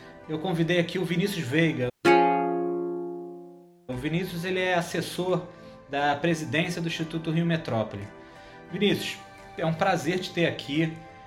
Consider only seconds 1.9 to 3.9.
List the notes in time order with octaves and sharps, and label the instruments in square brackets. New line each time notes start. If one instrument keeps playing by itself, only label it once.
[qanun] F3 C#4 G#4 C#5